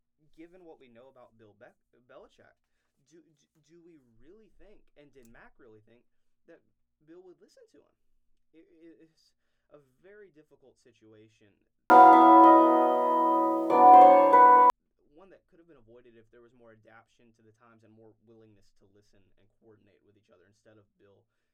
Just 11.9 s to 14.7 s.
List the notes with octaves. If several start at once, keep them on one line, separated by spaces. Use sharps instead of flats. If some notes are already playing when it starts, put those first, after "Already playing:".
Already playing: F#3 B3 E4 F5
E5
D#5
F#3 B3 D4 D5
C5
C#5
B4